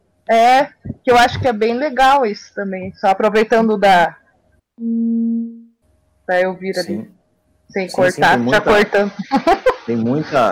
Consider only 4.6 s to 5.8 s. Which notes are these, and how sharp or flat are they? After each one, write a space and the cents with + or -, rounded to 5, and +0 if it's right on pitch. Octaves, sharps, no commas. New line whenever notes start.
A#3 -25